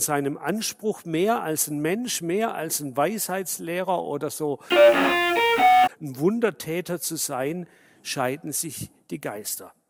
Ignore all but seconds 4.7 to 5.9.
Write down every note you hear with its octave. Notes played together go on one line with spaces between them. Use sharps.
F4 D5
F2 C#4
F4
A#4
C3 F#5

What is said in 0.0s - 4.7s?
seinem Anspruch, mehr als ein Mensch, mehr als ein Weisheitslehrer oder so